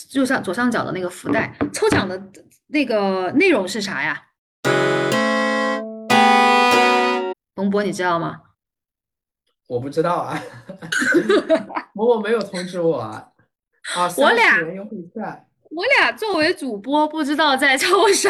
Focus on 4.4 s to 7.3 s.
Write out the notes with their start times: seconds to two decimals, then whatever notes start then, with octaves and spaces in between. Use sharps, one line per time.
4.65 C#3 E3 F#3 G#3
5.12 A3 C#4 C5
6.10 A3 B3 G4 G#4
6.71 C#4 F#4 A#4